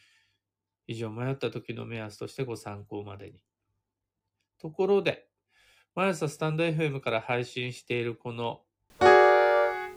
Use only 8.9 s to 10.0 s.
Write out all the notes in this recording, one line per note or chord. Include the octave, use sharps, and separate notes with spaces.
F#4 G#4 A#4 D5